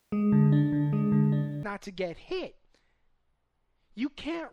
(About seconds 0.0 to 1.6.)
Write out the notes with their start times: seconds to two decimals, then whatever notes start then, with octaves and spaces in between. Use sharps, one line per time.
0.12 G#3
0.32 D3
0.52 D4
0.72 D3
0.93 G#3
1.12 D3
1.32 D4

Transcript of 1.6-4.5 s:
not to get hit. You can't